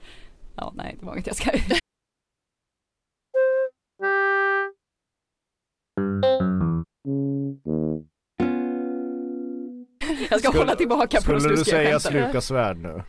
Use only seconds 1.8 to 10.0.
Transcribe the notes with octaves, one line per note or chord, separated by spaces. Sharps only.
C5
G4
G2
C4
F#2
E2
C#3
D#2
B3 C#4 F4